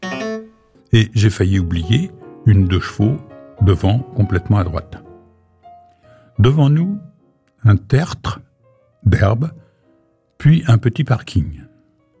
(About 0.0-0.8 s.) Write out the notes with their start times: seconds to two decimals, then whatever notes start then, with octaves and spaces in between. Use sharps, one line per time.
0.03 F#3
0.12 C3
0.20 A3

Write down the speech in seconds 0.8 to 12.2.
et j'ai failli oublier une deux chevaux devant complètement à droite. Devant nous, un tertre d'herbe, puis un petit parking.